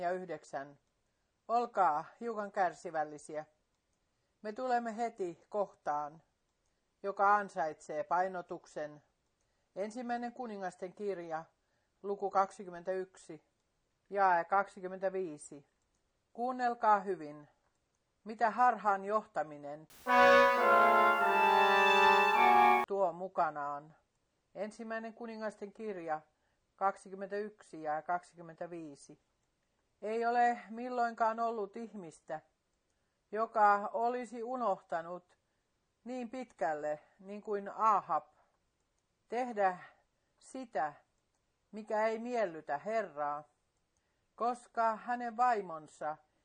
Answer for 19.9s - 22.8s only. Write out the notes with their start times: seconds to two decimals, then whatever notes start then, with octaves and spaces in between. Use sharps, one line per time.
20.08 B3 C#5 F#5
20.58 G#3 A3 F4 C#5 F5
21.19 G3 G#3 A5
22.34 G3 A#3 F#4 G#5 C#6 D6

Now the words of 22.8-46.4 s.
tuo mukanaan. Ensimmäinen kuningasten kirja, 21 ja 25. Ei ole milloinkaan ollut ihmistä, joka olisi unohtanut niin pitkälle niin kuin Ahab tehdä sitä, mikä ei miellytä Herraa, koska hänen vaimonsa